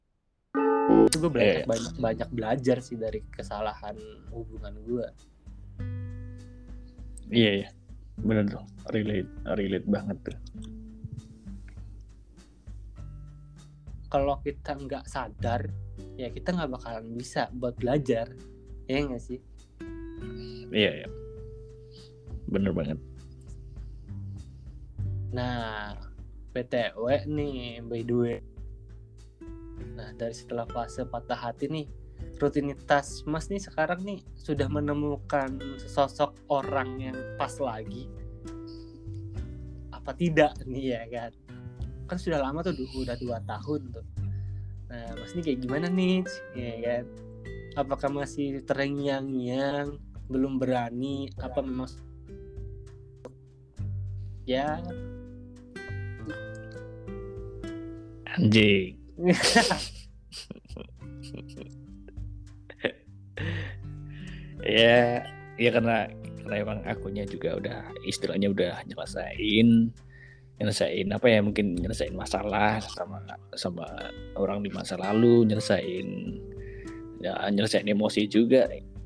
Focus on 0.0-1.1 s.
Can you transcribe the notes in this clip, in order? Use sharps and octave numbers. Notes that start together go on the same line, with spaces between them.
C#4 A4 A5
A1